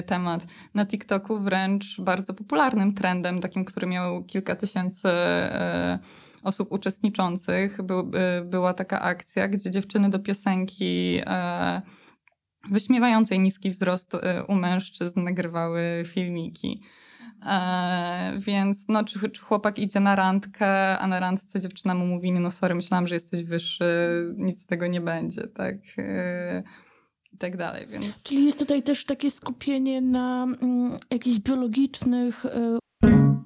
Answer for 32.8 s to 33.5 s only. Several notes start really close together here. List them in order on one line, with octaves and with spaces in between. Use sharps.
G#3 A#3 C#3